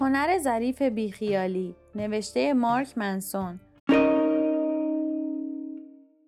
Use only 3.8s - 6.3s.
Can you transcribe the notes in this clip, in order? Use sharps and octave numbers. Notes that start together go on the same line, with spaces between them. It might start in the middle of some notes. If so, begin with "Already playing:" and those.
C#4 D#4 A#4 D#5